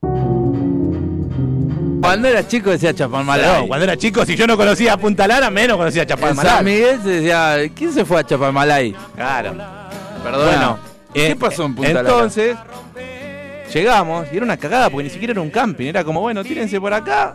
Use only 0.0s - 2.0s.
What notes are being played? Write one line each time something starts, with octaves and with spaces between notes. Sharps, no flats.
C2 F#4
A#2 F3
F#2
C#3 F3
F2 D#4
D#3 F#3
C2
C3 F#3
D#2
C#3 F3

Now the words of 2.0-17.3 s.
Cuando era chico decía Chapadmalay. No, cuando era chico, si yo no conocía a Punta Lara, menos conocía a Chapat en San. Miguel se decía, ¿quién se fue a Chapadmalay? Claro. Perdón. Bueno, ¿qué eh, pasó en Punta Lara? Entonces, llegamos y era una cagada porque ni siquiera era un camping. Era como, bueno, tírense por acá.